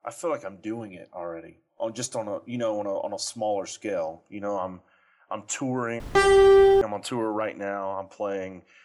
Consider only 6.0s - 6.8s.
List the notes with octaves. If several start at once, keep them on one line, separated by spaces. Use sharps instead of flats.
G4